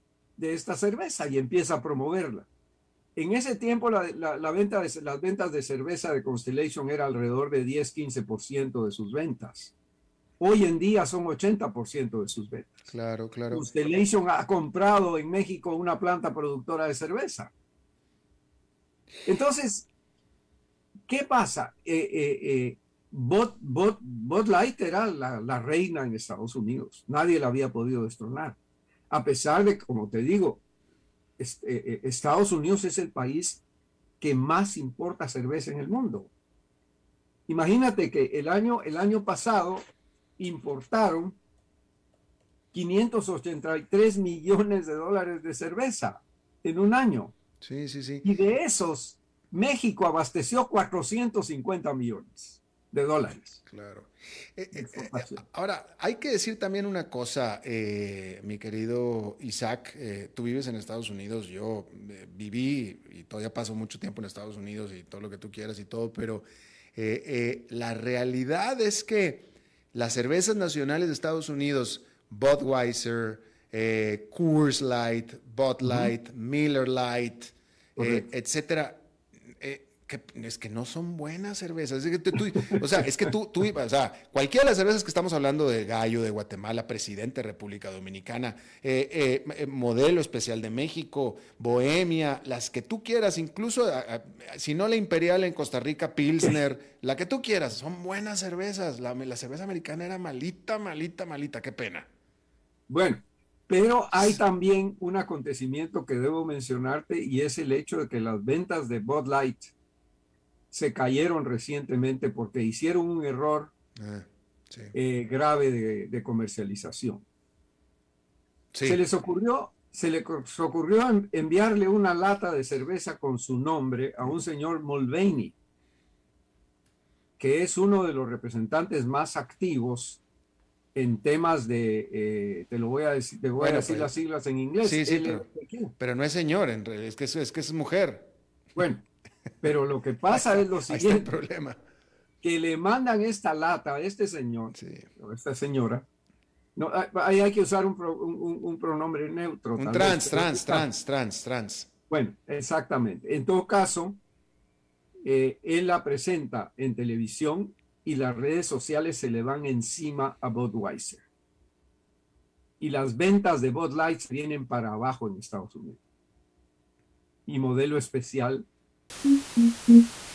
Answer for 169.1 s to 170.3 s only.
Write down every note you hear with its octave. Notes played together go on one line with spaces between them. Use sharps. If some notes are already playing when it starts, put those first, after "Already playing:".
C#4
A#3
A#3